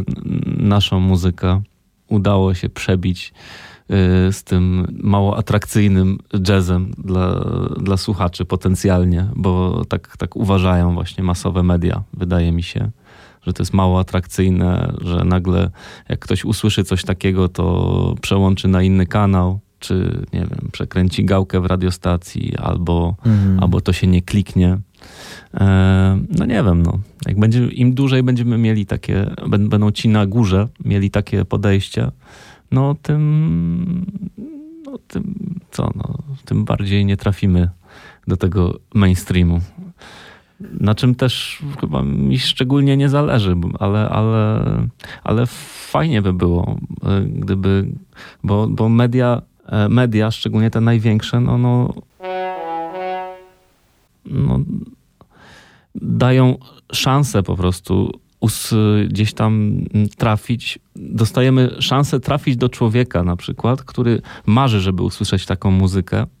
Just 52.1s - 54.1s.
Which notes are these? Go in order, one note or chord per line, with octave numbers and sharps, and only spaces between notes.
F#3
E3
F#3